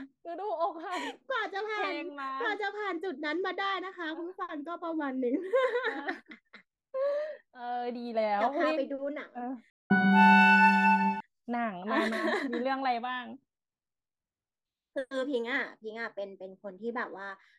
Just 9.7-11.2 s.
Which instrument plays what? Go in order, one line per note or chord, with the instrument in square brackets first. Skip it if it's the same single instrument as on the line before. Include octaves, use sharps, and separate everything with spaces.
[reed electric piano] G3 [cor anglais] F#5
[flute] A5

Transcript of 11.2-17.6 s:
หนังมามามีเรื่องอะไรบ้างคือพิงอะพิงอะเป็นเป็นคนที่แบบว่า